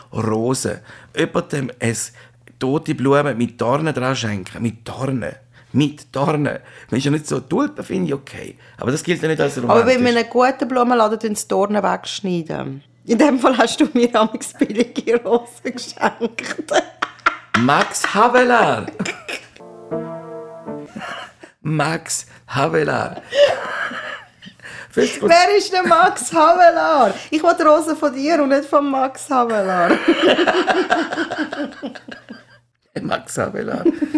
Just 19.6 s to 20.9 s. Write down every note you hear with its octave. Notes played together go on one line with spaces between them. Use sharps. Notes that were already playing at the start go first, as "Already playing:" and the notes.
Already playing: A#2 F3 A3
E3 A#3 E4
D3 A3 D4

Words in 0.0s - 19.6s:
Rosen. Jemandem es tote Blumen mit Dornen dran schenken. Mit Dornen. Mit Dornen. Man ist ja nicht so, Tulpen finde ich okay. Aber das gilt ja nicht als romantisch. Aber bei einem guten Blumenladen tun sie die Dornen wegschneiden. In dem Fall hast du mir amigs billige Rosen geschenkt. Max Havelaar.